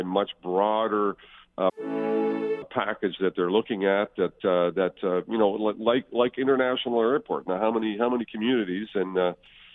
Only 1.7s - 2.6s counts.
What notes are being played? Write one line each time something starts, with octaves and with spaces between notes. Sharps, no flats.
E3 A3 C#4 A4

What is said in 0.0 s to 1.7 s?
much broader uh,